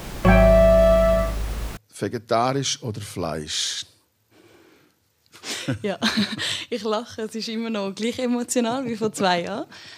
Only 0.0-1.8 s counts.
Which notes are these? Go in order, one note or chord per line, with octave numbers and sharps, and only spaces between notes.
G#1 F#3 C#5 D5 E5 G5